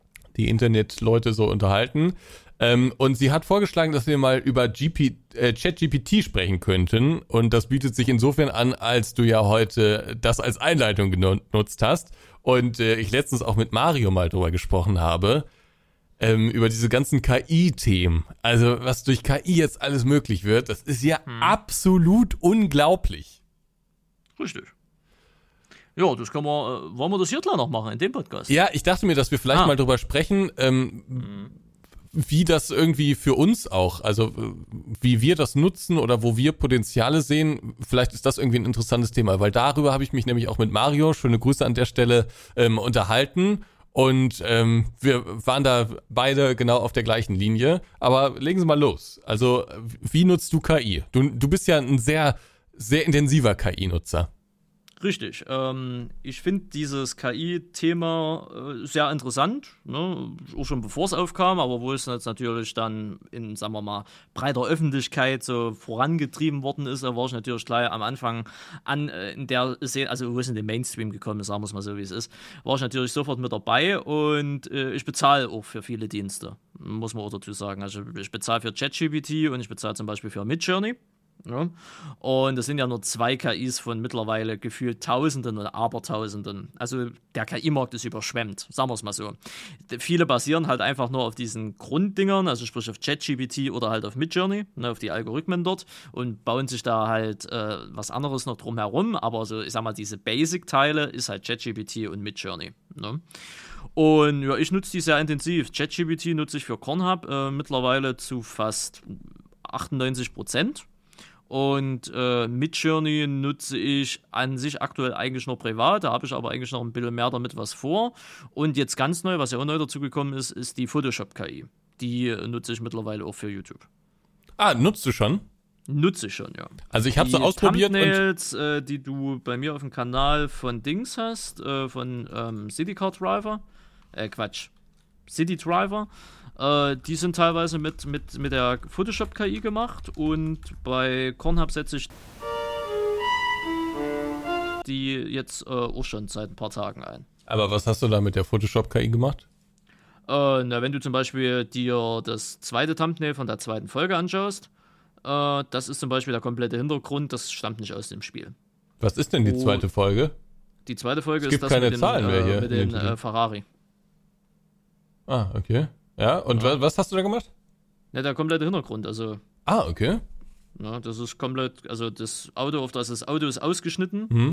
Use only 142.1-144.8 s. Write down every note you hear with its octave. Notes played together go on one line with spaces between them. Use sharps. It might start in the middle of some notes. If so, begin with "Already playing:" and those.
A#4 D5
G#4
A#5 B5
E4
D3 D4
F4 F5